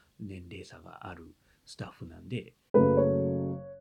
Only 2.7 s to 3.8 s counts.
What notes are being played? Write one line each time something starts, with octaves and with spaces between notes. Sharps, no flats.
F#1 F#2 C#3 F#3 A3 B4
C#5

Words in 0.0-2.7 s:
年齢差があるスタッフなんで、